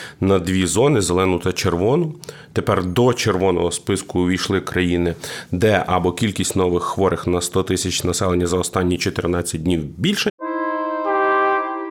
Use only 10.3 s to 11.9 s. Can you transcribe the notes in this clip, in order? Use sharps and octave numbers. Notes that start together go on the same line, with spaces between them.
D#4 E4 C5
G4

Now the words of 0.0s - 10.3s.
на дві зони зелену та червону. Тепер до червоного списку увійшли країни, де або кількість нових хворих на 100 тисяч населення за останні 14 днів більша